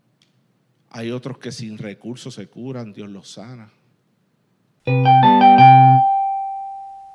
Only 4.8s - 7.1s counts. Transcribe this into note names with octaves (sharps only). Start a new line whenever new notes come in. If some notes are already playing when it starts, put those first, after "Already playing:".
C3 B4
G5
G3 B3 A5
G5
C3 G5